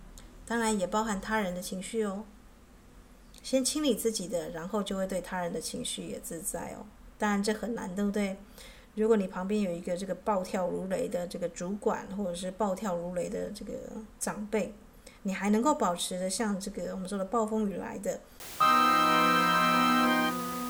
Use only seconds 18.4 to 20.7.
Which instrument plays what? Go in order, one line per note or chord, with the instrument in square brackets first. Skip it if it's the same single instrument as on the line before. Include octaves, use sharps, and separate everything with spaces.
[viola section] F3 B3 [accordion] D#4 G5 C6 [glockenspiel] D#6 [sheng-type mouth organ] E6